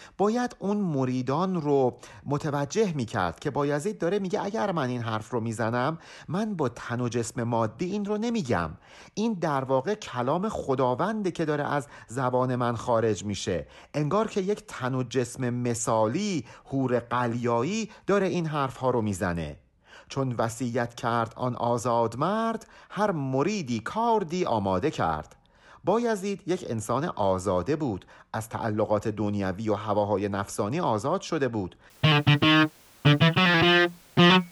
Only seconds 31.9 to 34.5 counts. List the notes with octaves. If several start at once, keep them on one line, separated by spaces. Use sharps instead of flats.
D#3
D3
D3
D#3
D3
E3
F#3
F3
E3
F3
F3
F#3